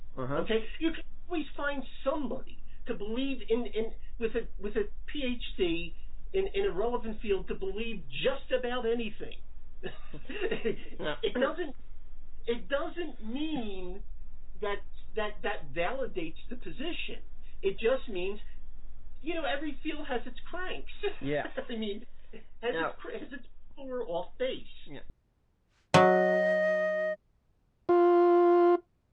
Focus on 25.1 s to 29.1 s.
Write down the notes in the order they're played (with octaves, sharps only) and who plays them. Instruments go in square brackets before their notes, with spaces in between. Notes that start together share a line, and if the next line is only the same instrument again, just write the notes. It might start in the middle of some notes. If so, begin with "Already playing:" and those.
[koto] F#3 [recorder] D#5
[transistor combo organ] F4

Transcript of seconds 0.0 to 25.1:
Uh-huh. Okay, you can always find somebody to believe in, in with a with a PhD in, in a relevant field to believe just about anything. it doesn't it doesn't mean that that that validates the position. It just means you know every field has its cranks. Yeah. I mean has Now- its cr- has its or off base. Yeah.